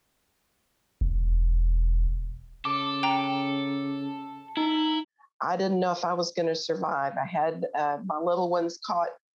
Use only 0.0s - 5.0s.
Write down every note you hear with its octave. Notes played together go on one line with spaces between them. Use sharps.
E1
C#3 A4 D6
G5 A#5
D#4 E4